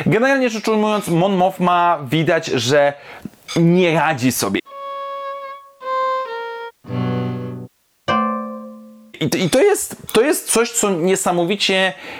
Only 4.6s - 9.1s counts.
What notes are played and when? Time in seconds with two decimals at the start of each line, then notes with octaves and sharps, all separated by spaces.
4.71 C#5
5.83 C5
6.28 A#4
6.86 G2 B2 F#3
8.08 A3 C5 D5 F5